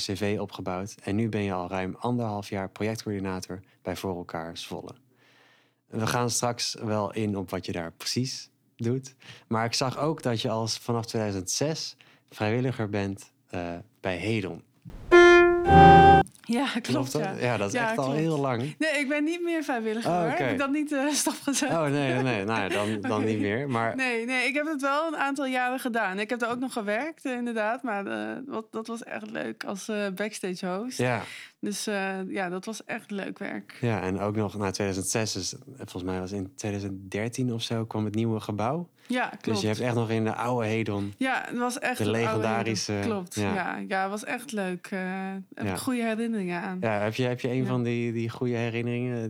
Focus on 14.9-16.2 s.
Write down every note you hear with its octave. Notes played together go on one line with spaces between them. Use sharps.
F4
E2 C#3 F3 G4